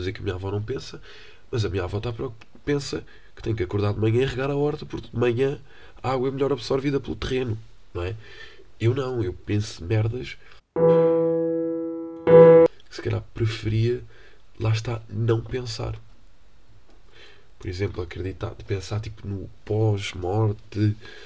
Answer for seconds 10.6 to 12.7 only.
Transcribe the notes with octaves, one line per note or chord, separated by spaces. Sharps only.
E3
E3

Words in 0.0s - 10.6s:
a dizer que a minha avó não pensa, mas a minha avó está pensa que tem que acordar de manhã e regar a horta, porque de manhã a água é melhor absorvida pelo terreno, não é? Eu não, eu penso merdas